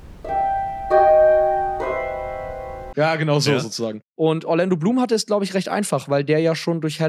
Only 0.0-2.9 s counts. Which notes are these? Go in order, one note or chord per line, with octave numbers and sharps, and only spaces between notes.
E5 G5
F#4 D#5 G5 G#5
B4 C5 E5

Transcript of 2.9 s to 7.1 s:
Ja, genau so Ja. sozusagen. Und Orlando Bloom hatte es, glaube ich, recht einfach, weil der ja schon durch Herr